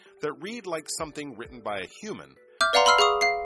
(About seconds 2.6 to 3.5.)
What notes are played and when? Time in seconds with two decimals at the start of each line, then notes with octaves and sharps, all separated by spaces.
2.61 E5 D6 F6 G6
2.73 B4 D5 F5 F#5 A#5 C6
2.85 F5 B5 C6 E6 F6 C7
2.98 G#4 F5 C#6 D#6
3.21 F5 C7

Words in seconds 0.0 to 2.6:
that read like something written by a human,